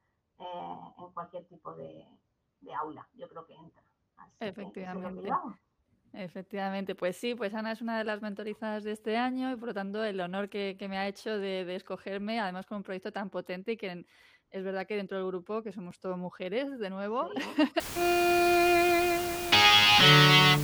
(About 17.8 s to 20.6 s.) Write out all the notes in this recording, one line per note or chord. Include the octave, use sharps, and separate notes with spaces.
F4
D#4 G#4
D3 F#3